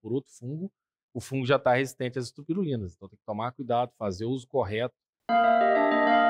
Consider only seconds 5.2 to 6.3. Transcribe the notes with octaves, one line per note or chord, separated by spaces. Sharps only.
A#3 F5
A#3 E5
G4 D#5
D4 E5
A#3 D#5
A#3 F5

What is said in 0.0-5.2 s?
por outro fungo. O fungo já está resistente às estrubirulinas. Então tem que tomar cuidado, fazer o uso correto.